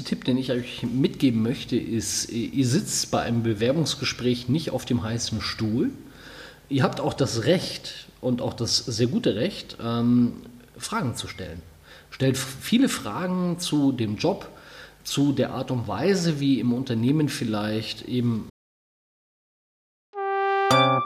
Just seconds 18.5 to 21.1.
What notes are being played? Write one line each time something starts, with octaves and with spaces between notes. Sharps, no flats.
G4
C3 C#4 D6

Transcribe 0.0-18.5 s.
Tipp, den ich euch mitgeben möchte, ist, ihr sitzt bei einem Bewerbungsgespräch nicht auf dem heißen Stuhl. Ihr habt auch das Recht und auch das sehr gute Recht, ähm, Fragen zu stellen. Stellt viele Fragen zu dem Job, zu der Art und Weise, wie im Unternehmen vielleicht eben